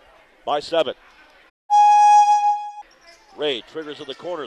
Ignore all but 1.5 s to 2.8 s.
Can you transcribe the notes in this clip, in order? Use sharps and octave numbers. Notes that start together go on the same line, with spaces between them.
G#5